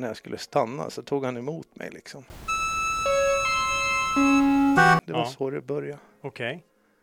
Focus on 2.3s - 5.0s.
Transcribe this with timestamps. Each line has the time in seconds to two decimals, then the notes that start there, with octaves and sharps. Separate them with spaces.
2.48 E6
3.06 C#5
3.45 C6
4.16 C#4
4.77 E3 F#4 G4 F#5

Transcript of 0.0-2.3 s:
när jag skulle stanna så tog han emot mig liksom.